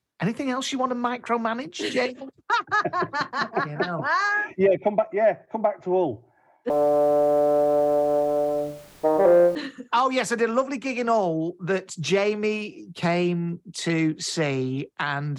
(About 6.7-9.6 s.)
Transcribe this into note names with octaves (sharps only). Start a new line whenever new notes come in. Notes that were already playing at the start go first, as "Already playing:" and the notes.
Already playing: D3
D#3
G3
F3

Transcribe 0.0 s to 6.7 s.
Anything else you want to micromanage, Jamie? you know. Yeah, come back. Yeah, come back to all.